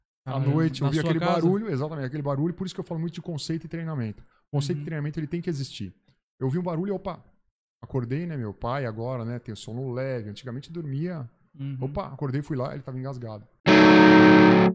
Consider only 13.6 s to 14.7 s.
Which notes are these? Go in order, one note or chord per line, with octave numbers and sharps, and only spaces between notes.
F#3 A3 D#4